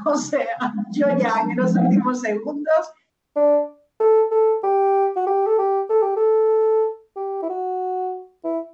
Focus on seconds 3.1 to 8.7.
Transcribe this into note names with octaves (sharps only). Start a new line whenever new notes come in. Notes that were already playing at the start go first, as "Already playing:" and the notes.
D4
A4
A4
G4
F#4
G4
A4
G4
A4
G4
A4
G4
E4
F#4
E4